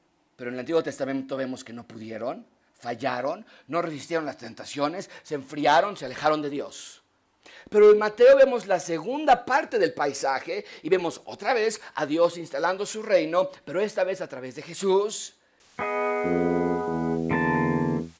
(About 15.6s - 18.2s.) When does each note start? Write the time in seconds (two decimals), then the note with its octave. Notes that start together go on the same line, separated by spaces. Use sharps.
15.79 B3 G#4 D#5
16.24 F2
16.88 E2
17.31 D3 A#3 A5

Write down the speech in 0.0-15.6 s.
pero en el Antiguo Testamento vemos que no pudieron, fallaron, no resistieron las tentaciones, se enfriaron, se alejaron de Dios. Pero en Mateo vemos la segunda parte del paisaje y vemos otra vez a Dios instalando su reino, pero esta vez a través de Jesús.